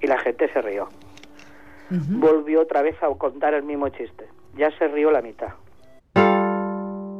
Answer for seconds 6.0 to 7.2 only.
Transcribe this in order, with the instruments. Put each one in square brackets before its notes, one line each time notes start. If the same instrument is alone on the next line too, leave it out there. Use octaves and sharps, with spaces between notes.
[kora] G3 F4 A4 F5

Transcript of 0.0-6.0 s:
y la gente se rió. Volvió otra vez a contar el mismo chiste. Ya se rió la mitad.